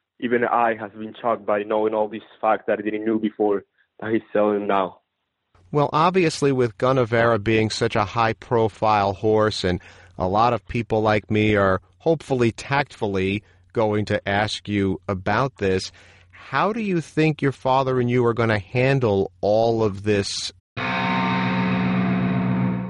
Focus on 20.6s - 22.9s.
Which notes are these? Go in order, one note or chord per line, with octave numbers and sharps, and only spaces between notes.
B1 C3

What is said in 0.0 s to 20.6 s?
even I has been shocked by knowing all these facts that I didn't know before that he's selling now. Well, obviously, with Gunnevera being such a high profile horse, and a lot of people like me are hopefully tactfully going to ask you about this. How do you think your father and you are going to handle all of this